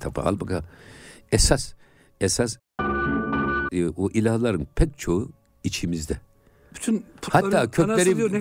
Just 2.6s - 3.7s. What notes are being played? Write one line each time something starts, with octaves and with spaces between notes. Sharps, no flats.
C#2 D6 F#6
C#3 F3 A3
C#2 D6 F#6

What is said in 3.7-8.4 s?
e, o ilahların pek çoğu içimizde. Bütün Hatta kökleri